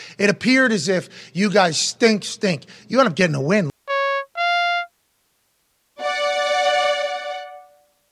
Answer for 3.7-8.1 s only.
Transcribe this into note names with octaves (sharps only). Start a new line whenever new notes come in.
C#5
F5
D5 F#5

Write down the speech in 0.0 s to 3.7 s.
It appeared as if you guys stink, stink. You end up getting a win.